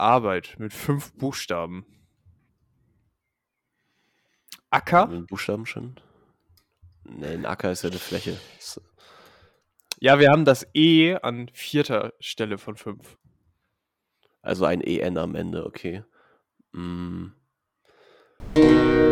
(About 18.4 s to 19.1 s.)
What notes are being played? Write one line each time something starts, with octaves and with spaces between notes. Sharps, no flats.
D#3
B2
D#3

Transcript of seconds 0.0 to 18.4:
Arbeit mit fünf Buchstaben. Acker? Mit Buchstaben schon? Nee, ein Acker ist ja eine Fläche. Ja, wir haben das E an vierter Stelle von fünf. Also ein EN am Ende, okay. Mm.